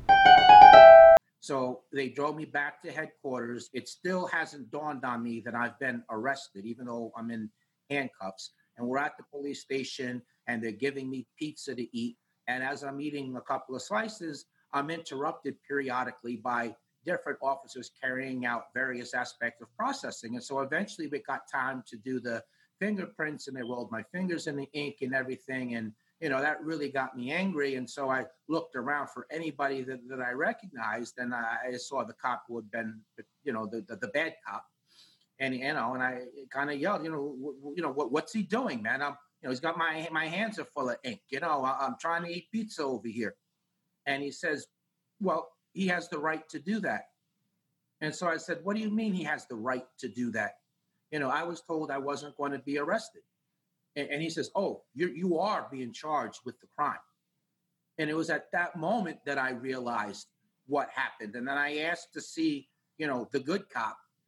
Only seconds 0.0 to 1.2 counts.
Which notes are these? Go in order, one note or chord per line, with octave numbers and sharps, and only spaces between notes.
G5
F#5
F#5
G#5
G5
E5